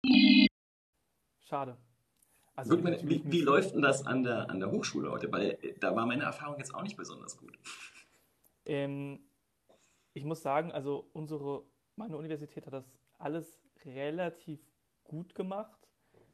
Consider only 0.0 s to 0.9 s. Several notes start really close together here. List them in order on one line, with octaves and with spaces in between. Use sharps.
C4 B3 D4 G#3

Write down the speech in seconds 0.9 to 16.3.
schade. Also, Gut, wie, wie läuft denn das an der, an der Hochschule heute? Weil äh, da war meine Erfahrung jetzt auch nicht besonders gut. Ähm, ich muss sagen, also unsere, meine Universität hat das alles relativ gut gemacht.